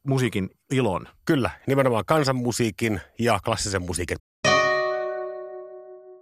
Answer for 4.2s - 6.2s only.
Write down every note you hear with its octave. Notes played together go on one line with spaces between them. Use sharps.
F#4 D5 D#5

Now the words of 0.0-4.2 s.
musiikin ilon. Kyllä, nimenomaan kansanmusiikin ja klassisen musiikin.